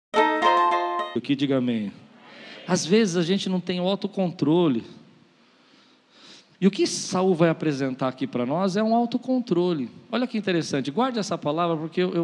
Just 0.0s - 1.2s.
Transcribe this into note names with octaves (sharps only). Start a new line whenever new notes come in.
D#4 A4 D#5
F4 C5 D#5 A#5
A5
F4 C5 D#5
D#5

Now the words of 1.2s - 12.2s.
aqui, diga amém. Às vezes a gente não tem autocontrole. E o que Saul vai apresentar aqui para nós é um autocontrole. Olha que interessante, guarde essa palavra, porque eu